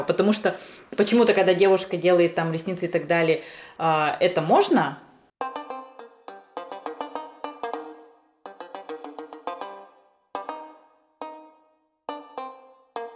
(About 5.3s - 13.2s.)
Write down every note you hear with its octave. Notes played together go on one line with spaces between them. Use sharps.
C4
D4
C4
A#3
G3
F3
G3
D#3
D4
D#4
D4
A#3
D#3
G3
F3
G3
D#3
D3
D#3
D#3
F3
G3
G3
D#4
D#4
D4
C4
A#3